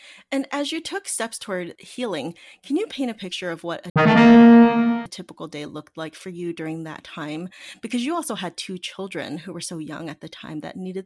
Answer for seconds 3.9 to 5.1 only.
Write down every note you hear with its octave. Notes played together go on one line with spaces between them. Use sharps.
D#3
A3
A#3